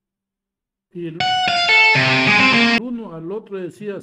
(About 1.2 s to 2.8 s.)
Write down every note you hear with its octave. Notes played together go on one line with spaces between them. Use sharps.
F#5
F5
A4
C3
G#3
C4
A#3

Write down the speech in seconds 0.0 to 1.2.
Y el